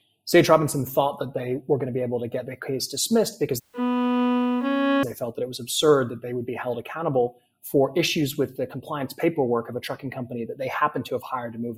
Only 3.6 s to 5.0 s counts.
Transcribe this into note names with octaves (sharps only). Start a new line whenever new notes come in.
B3
C#4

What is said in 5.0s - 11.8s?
they felt that it was absurd that they would be held accountable for issues with the compliance paperwork of a trucking company that they happened to have hired to move